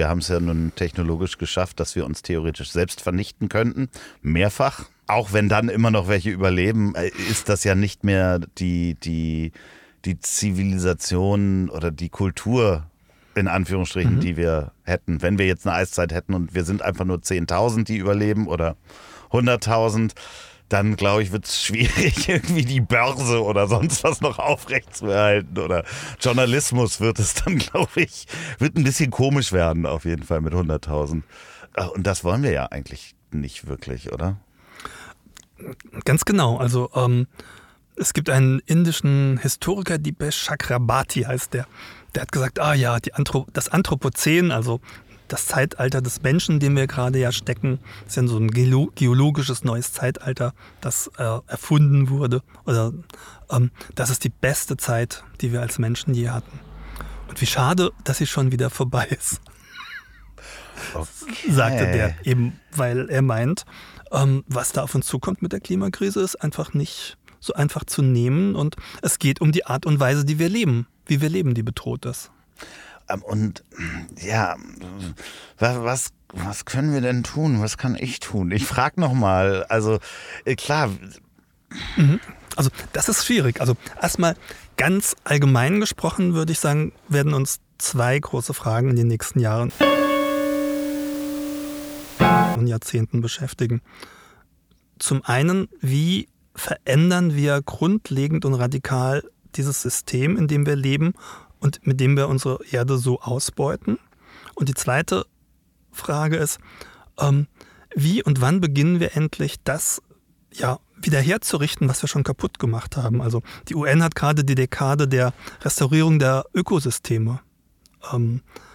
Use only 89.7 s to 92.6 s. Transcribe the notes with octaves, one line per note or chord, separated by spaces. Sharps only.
D4 C#5
C2 F3 A3 B4 F#5 G#5